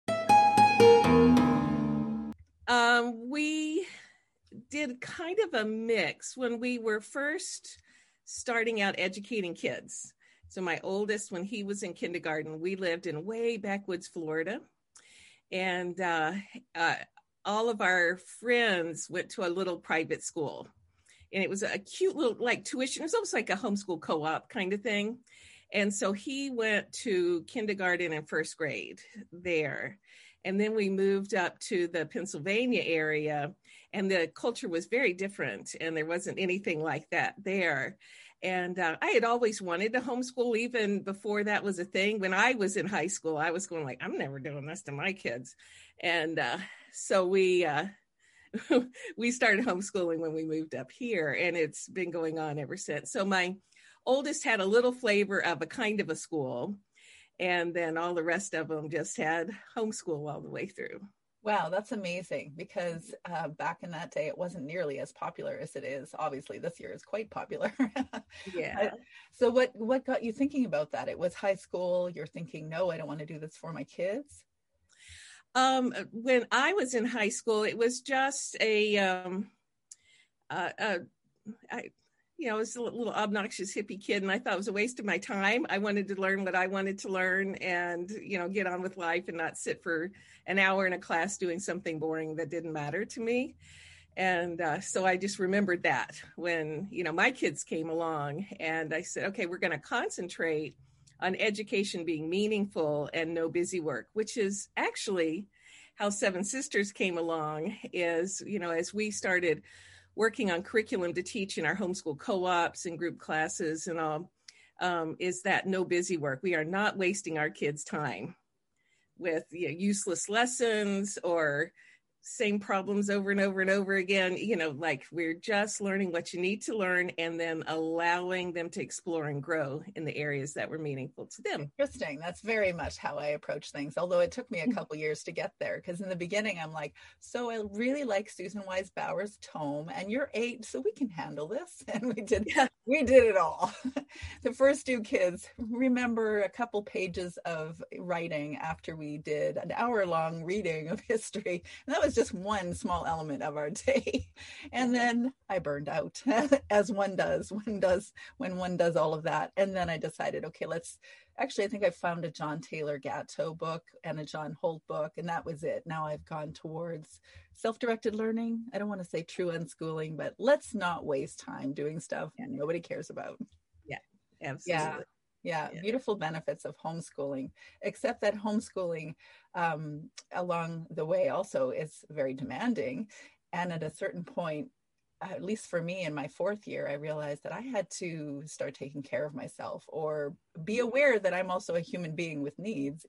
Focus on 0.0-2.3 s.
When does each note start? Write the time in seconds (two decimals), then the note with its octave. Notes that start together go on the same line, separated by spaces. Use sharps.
0.08 E5
0.29 G#5
0.57 G#5
0.80 A#4
1.04 E2
1.37 D2